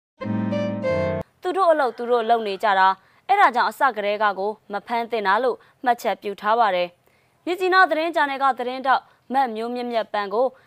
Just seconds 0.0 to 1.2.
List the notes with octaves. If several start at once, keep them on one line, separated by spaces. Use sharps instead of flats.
A2 G3 C4 D#4 C5
D5
F#2 D#3 A3 C5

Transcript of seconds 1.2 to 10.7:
သူတို့အလုပ်သူတို့လုပ်နေကြတာအဲ့ဒါကြောင့်အစကတည်းကကိုမဖမ်းသင့်တာလို့မှတ်ချက်ပြုထားပါတယ်မြစ်ကြီးနားသတင်းဂျာနယ်ကသတင်းတောက်မတ်မျိုးမြင့်မြတ်ပန်းကို